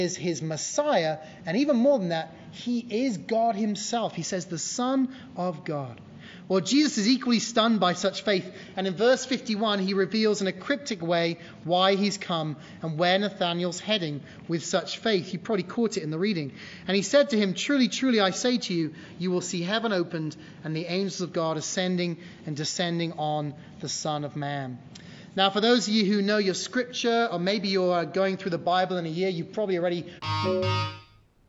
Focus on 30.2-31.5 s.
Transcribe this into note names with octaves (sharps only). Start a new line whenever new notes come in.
G#2 D#3
G#3 F#4 C#5
G#2 D#3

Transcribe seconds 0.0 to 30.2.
is his Messiah, and even more than that, he is God himself. He says the Son of God. Well, Jesus is equally stunned by such faith, and in verse 51, he reveals in a cryptic way why he's come and where Nathanael's heading with such faith. You probably caught it in the reading. And he said to him, Truly, truly, I say to you, you will see heaven opened and the angels of God ascending and descending on the Son of Man. Now, for those of you who know your scripture, or maybe you're uh, going through the Bible in a year, you've probably already